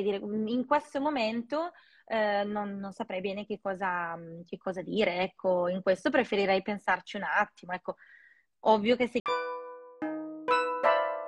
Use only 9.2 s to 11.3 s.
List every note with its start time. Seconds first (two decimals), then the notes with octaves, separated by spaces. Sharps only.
9.26 B4 D6
10.02 D#4
10.48 B4 E6
10.83 C5 D5 E5 F5 A5 B5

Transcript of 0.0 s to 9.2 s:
dire in questo momento eh, non, non, saprei bene che cosa, che cosa, dire, ecco, in questo preferirei pensarci un attimo, ecco, ovvio che si